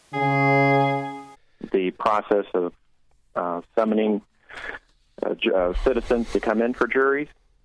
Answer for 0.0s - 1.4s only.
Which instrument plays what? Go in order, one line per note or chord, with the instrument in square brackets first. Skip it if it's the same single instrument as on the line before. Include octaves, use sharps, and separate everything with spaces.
[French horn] C#3 [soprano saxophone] G#4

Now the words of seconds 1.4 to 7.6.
the process of uh, summoning uh, uh, citizens to come in for juries.